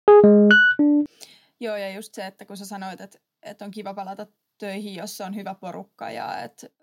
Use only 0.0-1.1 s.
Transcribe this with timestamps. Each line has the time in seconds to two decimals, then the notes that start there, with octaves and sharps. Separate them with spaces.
0.08 G#4
0.24 G#3
0.51 F#6
0.79 D4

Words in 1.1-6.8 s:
Joo, ja just se, että kun sä sanoit, että, että on kiva palata töihin, jossa on hyvä porukka ja että